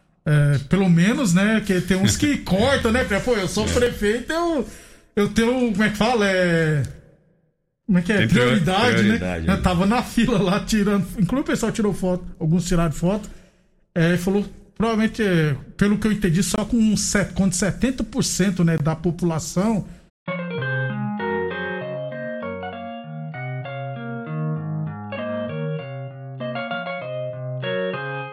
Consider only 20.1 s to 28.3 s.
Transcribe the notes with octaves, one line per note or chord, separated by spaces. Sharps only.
F3 C#5
C5
A#4
C3 G#4 C5
G#3
F2 F#4 A#4
F#3 G#4 C5
C#3 C5 D#5
A#3 C5 D#5
F#2 A#4 C#5
F#5
A#3 C#5 F5
D#3
C3 D#5 F#5
C3 C#5 F5
A#3
D#3
G#2
G#2
C#5
A#3 C5 D#5
D#3 A#4 C#5
C3 C#5 F5
C3
A#3 C5 D#5
C#5 F5
F3 C#5 F5
C#5 F5
C3 C5 D#5
C3
F#3 A#4 C#5
C#3 G#4 C5